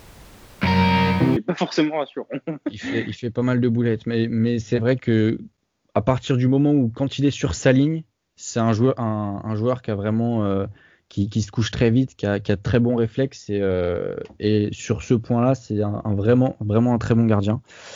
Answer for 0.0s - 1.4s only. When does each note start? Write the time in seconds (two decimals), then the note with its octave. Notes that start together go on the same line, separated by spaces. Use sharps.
0.63 C2 F#2 A#4
1.20 C2 C3 E3